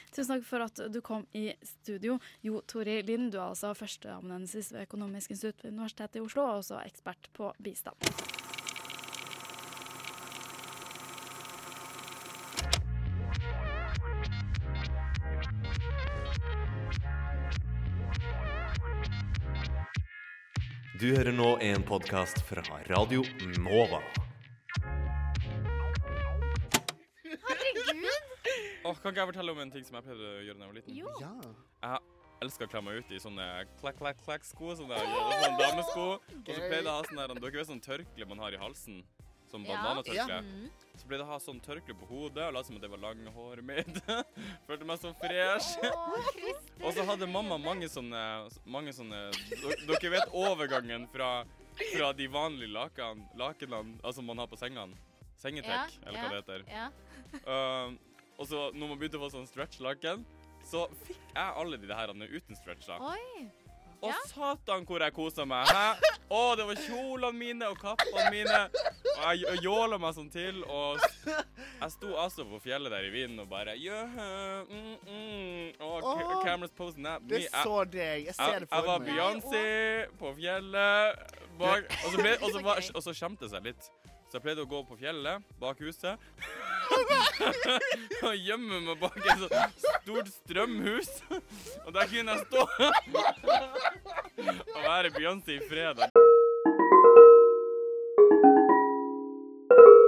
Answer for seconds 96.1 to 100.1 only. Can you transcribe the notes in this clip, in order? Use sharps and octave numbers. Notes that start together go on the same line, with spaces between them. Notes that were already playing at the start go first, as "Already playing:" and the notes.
A#4
D#4
F4
F#4
A#4
A#4
G#4
D#4
C#4
D#4
F4
B4
A#4
G#4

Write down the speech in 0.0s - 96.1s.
Tusen takk for at du kom i studio. Jo Tori Lind, du er altså førsteamanuensis ved Økonomisk institutt ved Universitetet i Oslo, og også ekspert på bistand. Du hører nå en podkast fra Radio Nova. Herregud! Åh, kan ikke jeg fortelle om en ting som jeg pleide å gjøre da jeg var liten? Jo. Ja. Jeg elsker å kle meg ut i sånne klakk-klakk-klakk-sko. Sånne, sånne damesko. Og så pleide jeg å ha sånn der, Dere vet sånn tørkle man har i halsen? Sånn bananetørkle. Ja. Mhm. Så ble det å ha sånn tørkle på hodet og late som at det var langhåret mitt. Følte meg så fresh. og så hadde mamma mange sånne, mange sånne Dere vet overgangen fra, fra de vanlige laken, lakenene altså man har på sengene? Sengetrekk, Ja, eller ja, hva det heter. ja. Uh, og så når man begynte å få sånn stretch-laken, så fikk jeg alle de her uten stretch. da. Oi. Og satan hvor jeg kosa meg! Hæ? Å, det var kjolene mine og kappene mine. Og jeg jåla meg sånn til. Og jeg sto altså på fjellet der i vinden og bare yeah, mm, mm. Og cameras posing at me. det så deg. Jeg ser det for meg. jeg var. Beyoncé på fjellet. Bak, og, så ble, og, så var, og så skjemte jeg litt. Så jeg pleide å gå på fjellet bak huset. og gjemme meg bak et sånt stort strømhus. Og der kunne jeg stå og være Beyoncé i fred.